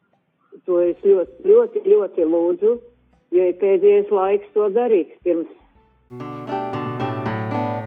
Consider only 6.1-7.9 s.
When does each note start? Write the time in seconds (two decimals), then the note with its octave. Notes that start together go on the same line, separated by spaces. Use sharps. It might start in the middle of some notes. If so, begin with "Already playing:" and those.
Already playing: B2
6.20 D3
6.47 A3 D4 G4
6.73 B2 D3
6.86 B2
6.99 A2 A3 D4 G4
7.26 A2 F#3
7.51 B3 D4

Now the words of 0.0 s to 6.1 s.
to es ļoti, ļoti, ļoti lūdzu, jo ir pēdējais laiks to darīt pirms